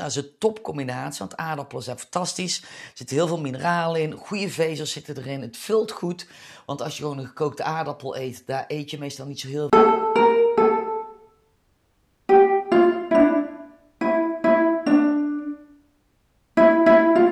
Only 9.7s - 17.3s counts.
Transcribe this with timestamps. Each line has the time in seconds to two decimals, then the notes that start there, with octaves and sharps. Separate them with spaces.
9.73 A4
10.16 A#4
10.57 A4
12.29 G4
12.72 F4
13.11 E4
13.15 D4
14.01 E4
14.44 E4
14.86 D4
16.57 E4
16.86 E4
17.16 F4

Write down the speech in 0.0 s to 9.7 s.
Dat is een topcombinatie, want aardappelen zijn fantastisch. Er zitten heel veel mineralen in, goede vezels zitten erin. Het vult goed, want als je gewoon een gekookte aardappel eet, daar eet je meestal niet zo heel